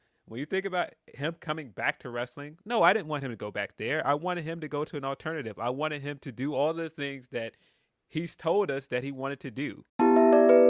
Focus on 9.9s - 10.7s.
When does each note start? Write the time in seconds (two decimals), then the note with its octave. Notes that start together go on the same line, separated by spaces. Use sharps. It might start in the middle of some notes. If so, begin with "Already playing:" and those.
9.99 B3 E4 G4 A5
10.16 E5
10.33 D5
10.49 B4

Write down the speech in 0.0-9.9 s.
when you think about him coming back to wrestling, no, I didn't want him to go back there. I wanted him to go to an alternative. I wanted him to do all the things that he's told us that he wanted to do.